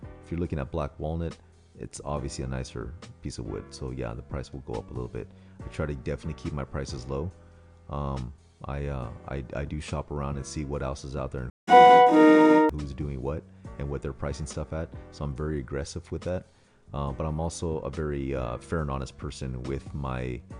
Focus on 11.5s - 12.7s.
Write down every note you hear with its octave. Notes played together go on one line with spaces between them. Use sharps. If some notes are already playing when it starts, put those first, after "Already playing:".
B4 F#5
D#4 A#4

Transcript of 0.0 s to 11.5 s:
If you're looking at black walnut, it's obviously a nicer piece of wood. So yeah, the price will go up a little bit. I try to definitely keep my prices low. Um, I, uh, I I do shop around and see what else is out there and